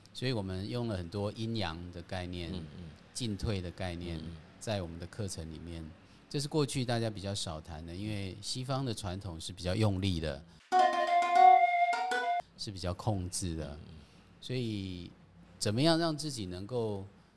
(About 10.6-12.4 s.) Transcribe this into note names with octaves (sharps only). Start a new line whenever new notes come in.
F#4
F4 D#5
F4
D#5
F4 F5
F4
F#4
A#4 F#5
B4
F5